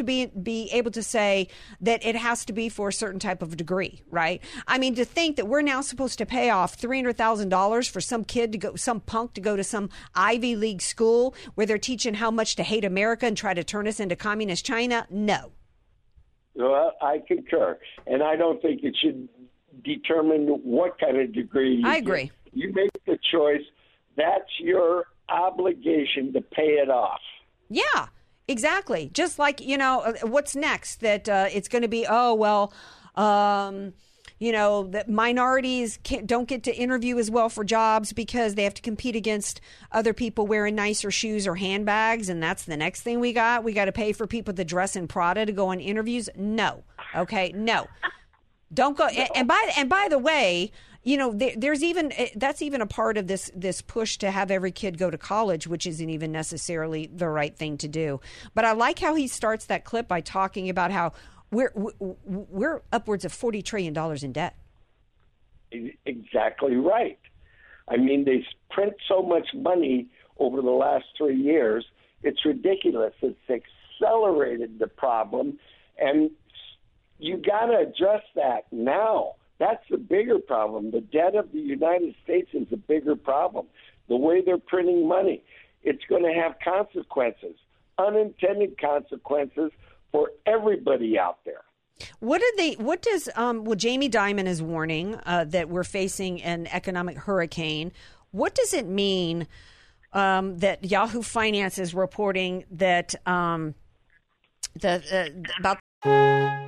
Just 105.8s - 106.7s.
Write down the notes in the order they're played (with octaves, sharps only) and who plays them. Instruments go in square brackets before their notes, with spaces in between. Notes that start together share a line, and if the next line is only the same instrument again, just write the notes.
[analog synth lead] C#3 [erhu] G#4